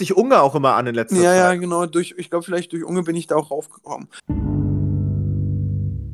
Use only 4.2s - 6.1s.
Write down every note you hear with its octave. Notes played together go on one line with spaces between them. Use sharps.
G1 C#2 D4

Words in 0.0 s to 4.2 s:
sich Unge auch immer an in letzter Ja, Zeit. ja, genau. Durch, ich glaube, vielleicht durch Unge bin ich da auch raufgekommen.